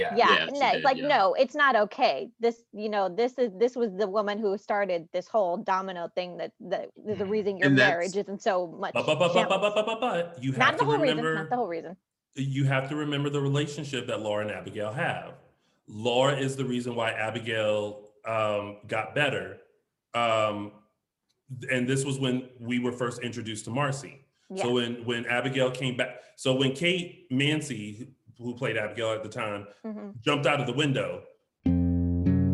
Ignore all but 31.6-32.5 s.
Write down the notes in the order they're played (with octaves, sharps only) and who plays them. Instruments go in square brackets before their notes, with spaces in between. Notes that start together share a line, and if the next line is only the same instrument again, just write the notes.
[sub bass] F2 [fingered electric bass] F3 C4
[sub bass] F#2 [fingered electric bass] C3 F#3 C#4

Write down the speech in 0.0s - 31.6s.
Yeah. yeah, Yeah, no, did, like yeah. no, it's not okay. This, you know, this is this was the woman who started this whole domino thing that that the the reason your marriage isn't so much. But, but, but, but, but, shambles. but, but, but, you have not to the whole remember. reason. Not the whole reason. You have to remember the relationship that Laura and Abigail have. Laura is the reason why Abigail um, got better. Um, and this was when we were first introduced to Marci. Yeah. So when when Abigail came back, so when Kate Mansi, who played Abigail at the time, Mhm. jumped out of the window,